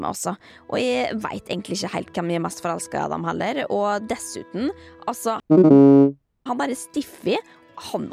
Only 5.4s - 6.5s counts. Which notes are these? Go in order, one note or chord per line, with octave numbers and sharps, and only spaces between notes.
D#3
F#3
D#3
C#3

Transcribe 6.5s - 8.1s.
han derre Stiffy han